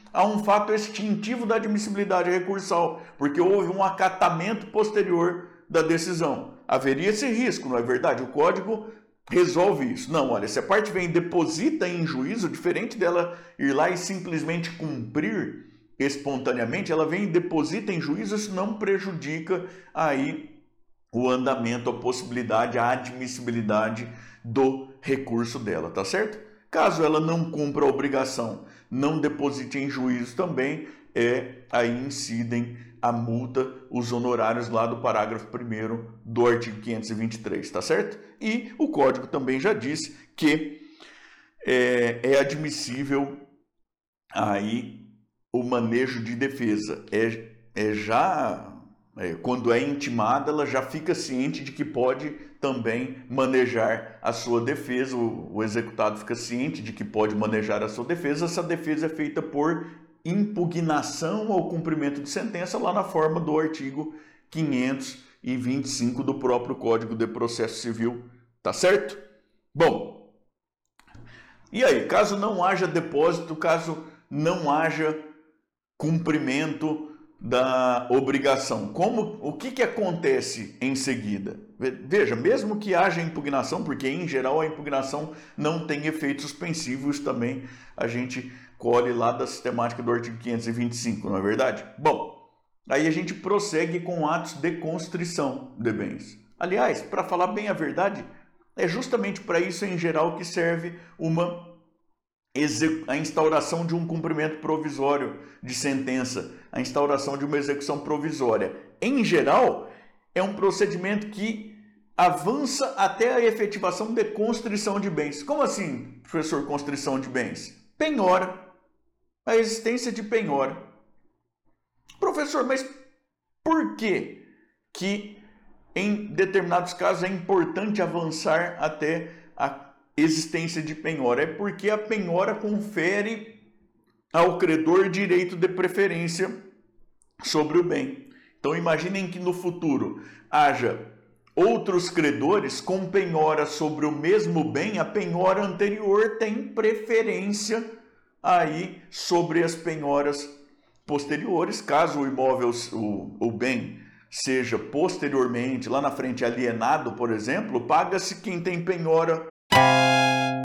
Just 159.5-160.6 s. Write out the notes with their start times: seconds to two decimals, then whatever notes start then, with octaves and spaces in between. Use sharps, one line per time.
159.72 C3 F5 G#5 B5